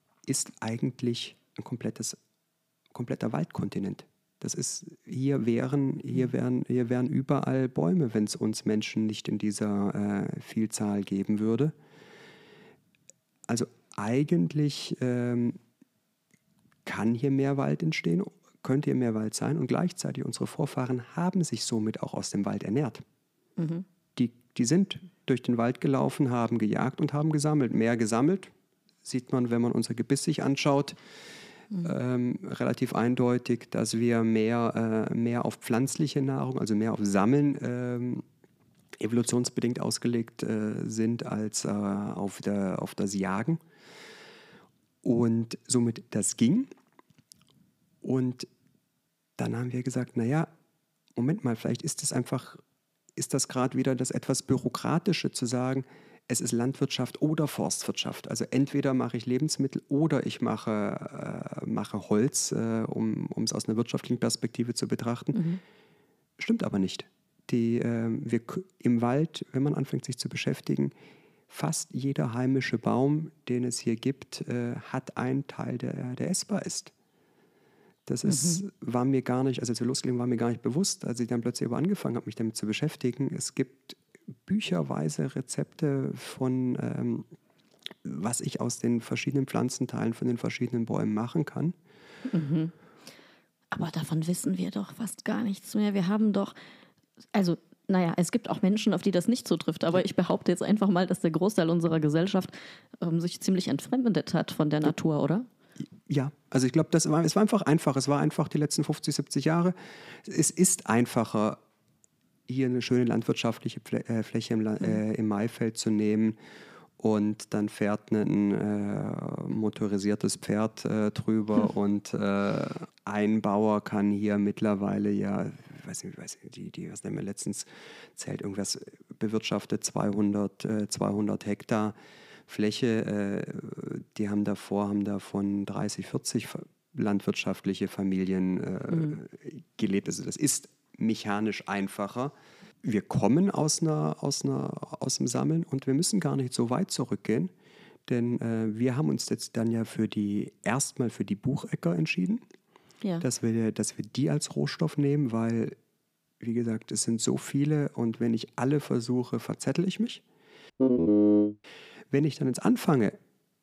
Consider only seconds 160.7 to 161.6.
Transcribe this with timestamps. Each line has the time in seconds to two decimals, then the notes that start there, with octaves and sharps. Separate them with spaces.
160.80 C3
160.89 B2
160.98 E2
161.06 G#2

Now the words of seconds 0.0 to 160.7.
ist eigentlich ein komplettes, kompletter Waldkontinent. Das ist, hier wären, hier wären, hier wären überall Bäume, wenn es uns Menschen nicht in dieser äh, Vielzahl geben würde. Also eigentlich ähm, kann hier mehr Wald entstehen, könnte hier mehr Wald sein und gleichzeitig unsere Vorfahren haben sich somit auch aus dem Wald ernährt. Mhm. Die, die sind durch den Wald gelaufen, haben gejagt und haben gesammelt. Mehr gesammelt, sieht man, wenn man unser Gebiss sich anschaut, mhm. ähm, relativ eindeutig, dass wir mehr, äh, mehr auf pflanzliche Nahrung, also mehr auf Sammeln ähm, evolutionsbedingt ausgelegt äh, sind als äh, auf, der, auf das Jagen. Und somit das ging. Und dann haben wir gesagt, naja, Moment mal, vielleicht ist es einfach, ist das gerade wieder das etwas Bürokratische zu sagen, es ist Landwirtschaft oder Forstwirtschaft. Also entweder mache ich Lebensmittel oder ich mache, äh, mache Holz, äh, um es aus einer wirtschaftlichen Perspektive zu betrachten. Mhm. Stimmt aber nicht. Die, äh, wir, Im Wald, wenn man anfängt sich zu beschäftigen, fast jeder heimische Baum, den es hier gibt, äh, hat einen Teil, der, der essbar ist. Das ist, mhm. war mir gar nicht, also als wir losgelegen, war mir gar nicht bewusst, als ich dann plötzlich aber angefangen habe, mich damit zu beschäftigen. Es gibt bücherweise Rezepte von, ähm, was ich aus den verschiedenen Pflanzenteilen von den verschiedenen Bäumen machen kann. Mhm. Aber davon wissen wir doch fast gar nichts mehr. Wir haben doch, also naja, es gibt auch Menschen, auf die das nicht zutrifft, aber ich behaupte jetzt einfach mal, dass der Großteil unserer Gesellschaft ähm, sich ziemlich entfremdet hat von der Natur, oder? Ja, also ich glaube, das war, es war einfach einfach. Es war einfach die letzten 50, 70 Jahre. Es ist einfacher, hier eine schöne landwirtschaftliche äh, Fläche im, äh, im Maifeld zu nehmen und dann fährt ein äh, motorisiertes Pferd äh, drüber hm. und äh, ein Bauer kann hier mittlerweile ja, ich weiß nicht, weiß nicht die, die, was der mir letztens zählt, irgendwas bewirtschaftet 200, 200 Hektar Fläche, äh, die haben davor, haben davon 30, 40 landwirtschaftliche Familien äh, mhm. gelebt. Also das ist mechanisch einfacher. Wir kommen aus, einer, aus, einer, aus dem Sammeln und wir müssen gar nicht so weit zurückgehen, denn äh, wir haben uns jetzt dann ja für die erstmal für die Buchecker entschieden, ja. dass, wir, dass wir die als Rohstoff nehmen, weil, wie gesagt, es sind so viele und wenn ich alle versuche, verzettel ich mich.